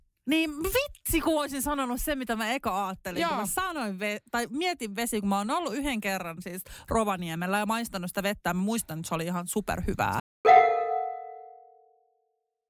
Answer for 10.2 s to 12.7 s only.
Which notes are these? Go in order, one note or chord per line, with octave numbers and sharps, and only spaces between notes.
A4 A#4 D#5 F5 F#5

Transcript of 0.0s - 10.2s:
Niin vitsi, kun olisin sanonut se, mitä mä eka ajattelin. Joo. Kun mä sanoin, ve- tai mietin vesi, kun mä oon ollut yhden kerran siis Rovaniemellä ja maistanut sitä vettä. Mä muistan, että se oli ihan superhyvää.